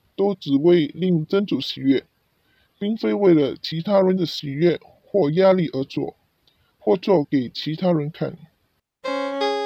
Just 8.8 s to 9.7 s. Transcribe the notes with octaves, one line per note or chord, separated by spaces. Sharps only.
C#4 C5
G#4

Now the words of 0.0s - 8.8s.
都只为令真主喜悦，并非为了其他人的喜悦或压力而做，或做给其他人看。